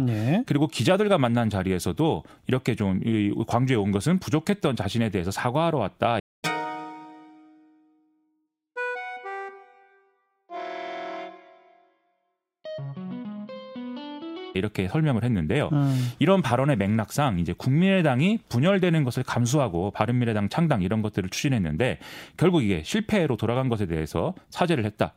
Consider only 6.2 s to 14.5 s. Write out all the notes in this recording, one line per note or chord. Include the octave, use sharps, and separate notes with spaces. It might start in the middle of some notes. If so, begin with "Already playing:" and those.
D#4 A#4 D#5 F#5
B4
F#5
G4
F#3 E4 F4
D#5
C#3
F#3
B3
G#3
C5
B3
D4
E4
F#4